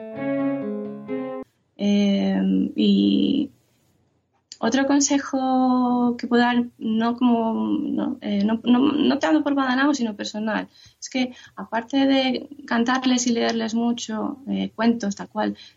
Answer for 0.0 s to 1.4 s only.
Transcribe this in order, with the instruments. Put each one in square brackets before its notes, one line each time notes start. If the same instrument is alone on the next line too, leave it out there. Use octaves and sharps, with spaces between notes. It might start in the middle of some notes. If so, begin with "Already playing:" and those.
Already playing: [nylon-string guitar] A3
[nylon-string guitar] C#3 [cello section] C#4
[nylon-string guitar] C4
G#3
C#3
[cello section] C4 [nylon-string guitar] G#4